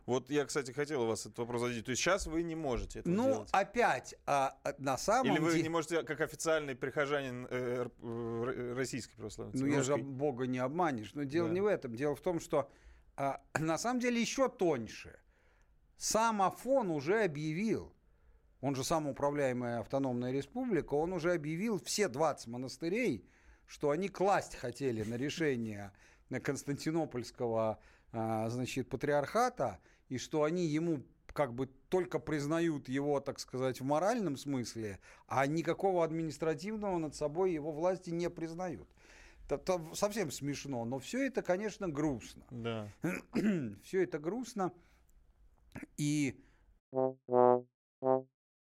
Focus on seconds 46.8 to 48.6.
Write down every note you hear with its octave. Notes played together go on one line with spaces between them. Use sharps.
C3
B2
C3